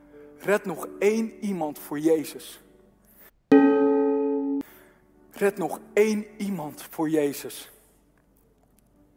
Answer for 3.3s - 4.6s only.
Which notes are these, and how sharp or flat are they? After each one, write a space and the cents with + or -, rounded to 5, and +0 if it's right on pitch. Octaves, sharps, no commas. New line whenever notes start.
C#4 +0 A4 -25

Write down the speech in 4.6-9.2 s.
Red nog één iemand voor Jezus.